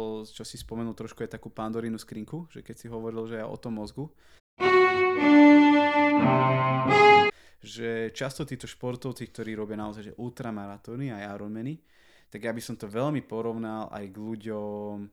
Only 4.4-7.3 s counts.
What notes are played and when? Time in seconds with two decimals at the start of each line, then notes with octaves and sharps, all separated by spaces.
4.61 F#4
5.18 D4
6.20 C3
6.90 G#4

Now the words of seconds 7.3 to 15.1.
že často títo športovci, ktorí robia naozaj že ultramaratóny a Ironmany, tak ja by som to veľmi porovnal aj k ľuďom,